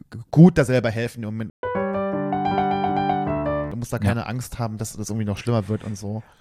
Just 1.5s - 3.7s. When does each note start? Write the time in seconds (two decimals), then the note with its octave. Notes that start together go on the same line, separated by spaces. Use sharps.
1.63 B4
1.75 G3 C#5
1.94 D5
2.13 D3 D5
2.32 F#5
2.45 G5
2.51 G3
2.58 F#5
2.71 G5
2.84 F#5
2.89 D3
2.96 G5
3.09 F#5
3.26 D2 E5
3.46 D5